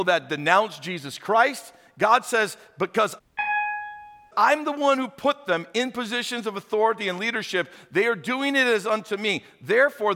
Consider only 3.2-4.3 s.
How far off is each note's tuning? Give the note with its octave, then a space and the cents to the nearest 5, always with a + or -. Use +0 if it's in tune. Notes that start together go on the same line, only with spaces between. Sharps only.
G#5 +10